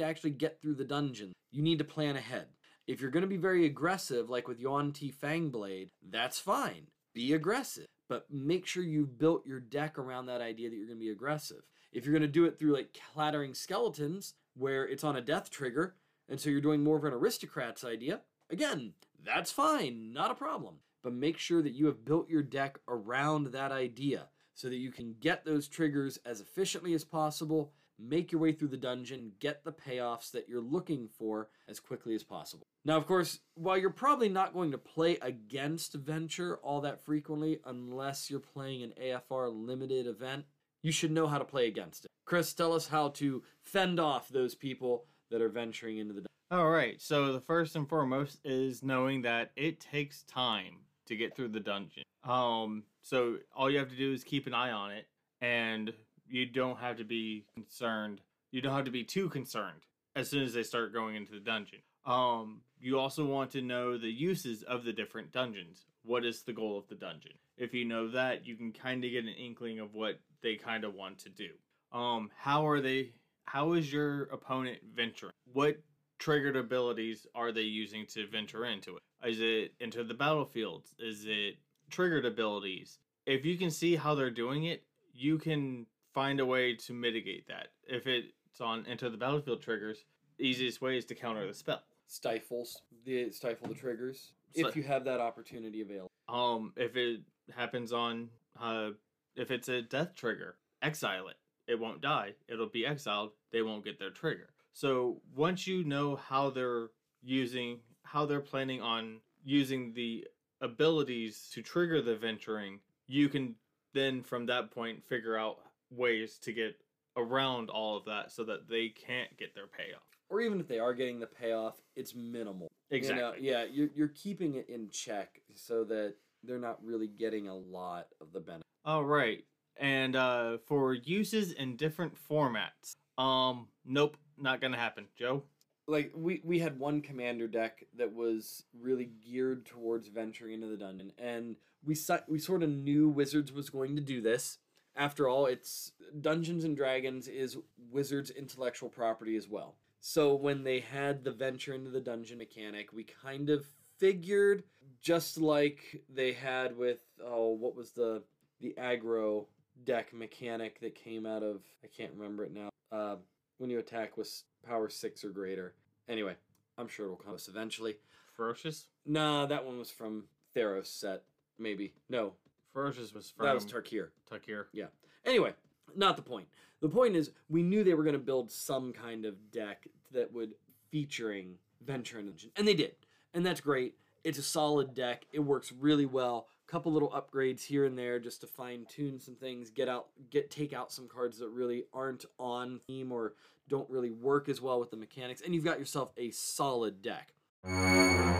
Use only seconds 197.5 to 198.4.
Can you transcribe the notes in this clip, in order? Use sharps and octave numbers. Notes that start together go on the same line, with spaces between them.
F#2 C#7
F2